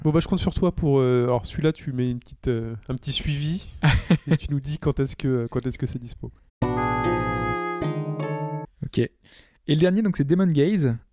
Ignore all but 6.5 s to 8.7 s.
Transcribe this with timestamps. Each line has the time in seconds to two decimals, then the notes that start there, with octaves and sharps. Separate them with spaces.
6.62 A1 B2 B3 D4 F#4
6.78 G#4
7.04 F3 D#4
7.81 D3 D#3 G#3 D#4
8.19 A4 C#5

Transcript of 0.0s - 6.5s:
Bon bah je compte sur toi pour. euh, alors celui-là, tu mets une petite, euh, un petit suivi et tu nous dis quand est-ce que quand est-ce que c'est dispo.